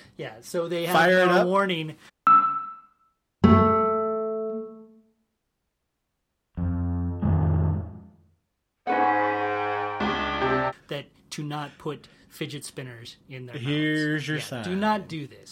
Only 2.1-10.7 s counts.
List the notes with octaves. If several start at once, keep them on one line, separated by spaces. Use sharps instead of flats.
E6
A3
F2
F2 A2 D#3 G#3
G#2 C#4 D#4 G#4 B4 F#5 B5
G5
C#2 D4
C3 G4 D5 G5 E6